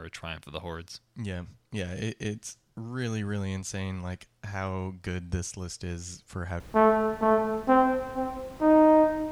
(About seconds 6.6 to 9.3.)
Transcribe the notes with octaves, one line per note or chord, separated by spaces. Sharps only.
A3
A3
C4
C4
D#4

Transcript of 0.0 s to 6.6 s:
a Triumph of the Hordes. Yeah, yeah, it, it's really, really insane, like how good this list is for how